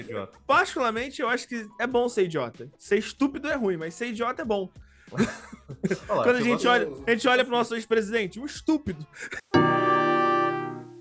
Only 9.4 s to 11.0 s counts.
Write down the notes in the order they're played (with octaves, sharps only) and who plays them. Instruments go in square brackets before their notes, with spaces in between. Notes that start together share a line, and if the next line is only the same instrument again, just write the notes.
[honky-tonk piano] B2 D#3 F#3 [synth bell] F4 [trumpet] G4 [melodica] D5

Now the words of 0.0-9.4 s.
idiota. Particularmente, eu acho que é bom ser idiota. Ser estúpido é ruim, mas ser idiota é bom. Olá, Quando a gente, olha, a gente olha pro nosso ex-presidente, um estúpido.